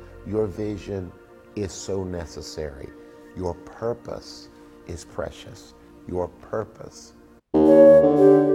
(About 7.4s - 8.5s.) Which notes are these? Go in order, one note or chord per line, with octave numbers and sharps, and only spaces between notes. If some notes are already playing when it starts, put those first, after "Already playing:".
D#2
C#5
D3
G4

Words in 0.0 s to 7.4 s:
Your vision is so necessary. Your purpose is precious. Your purpose